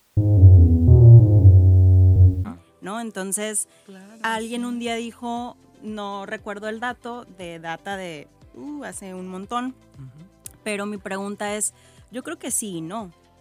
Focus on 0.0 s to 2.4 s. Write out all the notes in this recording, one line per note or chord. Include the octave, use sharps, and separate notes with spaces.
G#2
F#2
E2
B2
A#2
G#2
F#2
F#2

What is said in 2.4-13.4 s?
¿No? Entonces, alguien un día dijo, no recuerdo el dato, de data de uh, hace un montón, pero mi pregunta es, yo creo que sí y no.